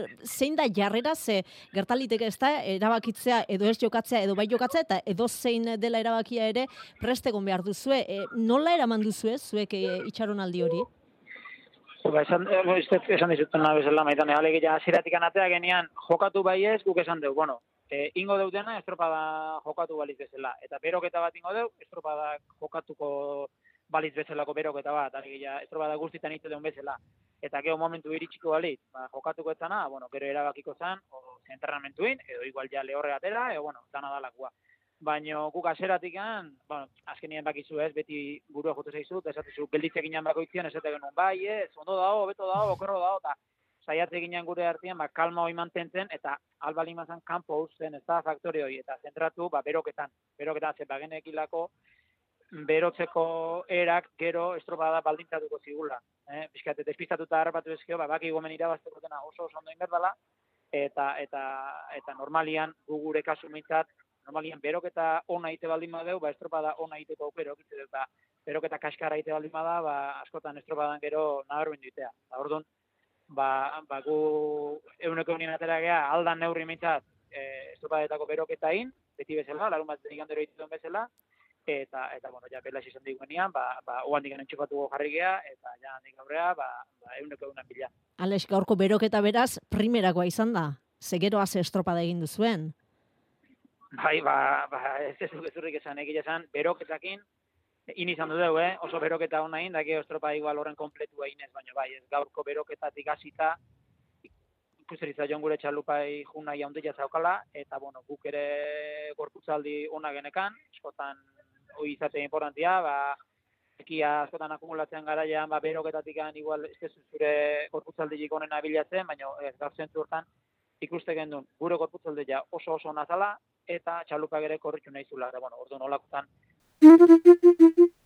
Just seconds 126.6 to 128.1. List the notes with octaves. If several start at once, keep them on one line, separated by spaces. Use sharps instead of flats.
D#4
E4
F4
E4
F4
F4
E4
F4